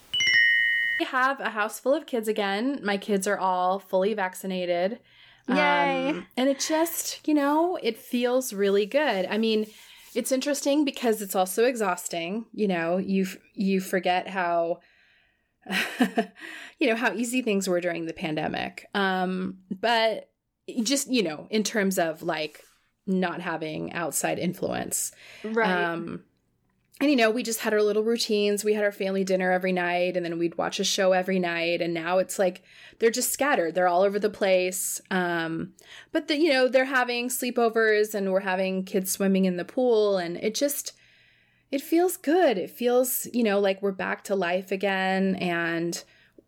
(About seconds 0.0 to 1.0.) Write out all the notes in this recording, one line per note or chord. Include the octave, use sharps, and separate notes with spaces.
F#7
C7
B6
A#6